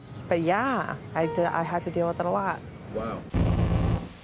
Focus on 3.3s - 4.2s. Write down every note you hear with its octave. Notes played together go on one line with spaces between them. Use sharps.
D#1 A1 F2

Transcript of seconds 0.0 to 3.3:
But yeah, I, did, I had to deal with it a lot. Wow.